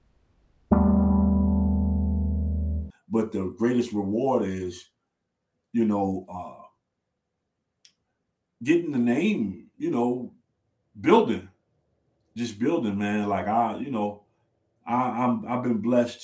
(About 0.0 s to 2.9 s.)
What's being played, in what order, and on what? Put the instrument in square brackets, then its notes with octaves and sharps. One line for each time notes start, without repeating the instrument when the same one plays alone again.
[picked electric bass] D#2 G3 A3 B3